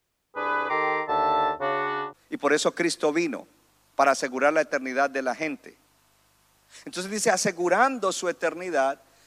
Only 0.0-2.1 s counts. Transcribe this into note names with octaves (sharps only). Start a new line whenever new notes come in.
C2 D4 G#4 B4
D#3 G4 A4 A#5 C6 D6
D#2 D3 E5 A5
C#3 D4 F#4